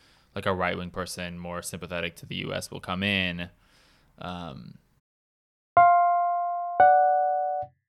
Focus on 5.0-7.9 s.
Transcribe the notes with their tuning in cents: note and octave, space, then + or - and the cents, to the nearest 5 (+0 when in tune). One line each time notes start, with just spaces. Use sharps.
F5 +0 C6 +15
D5 -5 F#5 +0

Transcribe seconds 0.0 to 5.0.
like a right-wing person more sympathetic to the us will come in um,